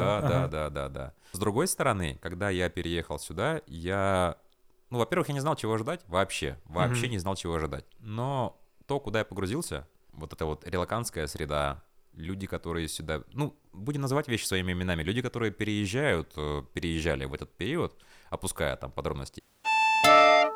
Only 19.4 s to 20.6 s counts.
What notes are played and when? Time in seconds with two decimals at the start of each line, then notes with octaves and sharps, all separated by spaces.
19.65 A5
20.04 D4 A4 D#5 F5